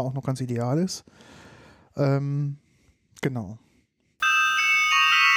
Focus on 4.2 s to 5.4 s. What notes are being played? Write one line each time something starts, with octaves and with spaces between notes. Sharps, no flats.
D#6 E6 G6 E7
G6 C#7 E7 F#7
C#6 A#6 D#7 F7
E6 F6 B6 D#7 E7